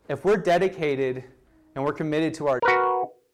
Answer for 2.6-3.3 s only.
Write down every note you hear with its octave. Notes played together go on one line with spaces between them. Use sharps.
F#4 A#4 B4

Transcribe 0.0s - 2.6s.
If we're dedicated and we're committed to our